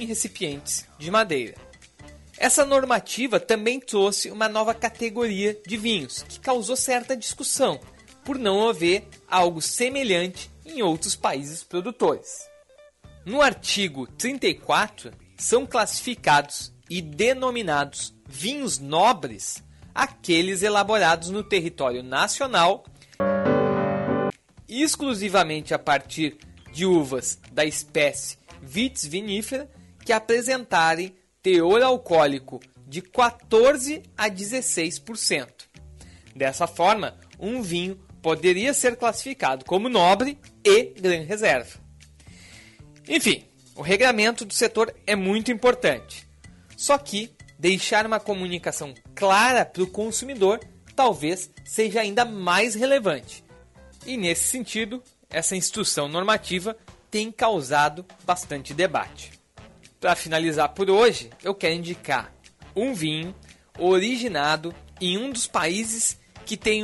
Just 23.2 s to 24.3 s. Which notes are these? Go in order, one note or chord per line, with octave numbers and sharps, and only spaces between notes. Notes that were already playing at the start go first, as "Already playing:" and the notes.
Already playing: G2 C#5
D3 G3 B3 D4
G2
D3 G3 B3 D4